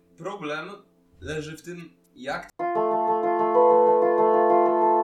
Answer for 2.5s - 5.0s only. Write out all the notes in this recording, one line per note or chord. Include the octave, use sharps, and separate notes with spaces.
F4
A3
A3
A3
F4
A3
B4
A3
A3
F4
A3
F4
F4
A4
A4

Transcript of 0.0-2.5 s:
problem leży w tym, jak